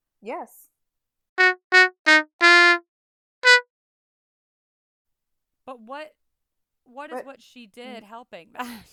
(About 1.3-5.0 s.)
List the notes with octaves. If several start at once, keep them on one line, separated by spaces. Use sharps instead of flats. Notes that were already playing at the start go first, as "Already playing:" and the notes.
F#4
F#4
D#4
F4
B4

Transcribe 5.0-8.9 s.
But what what is But- what she did helping that?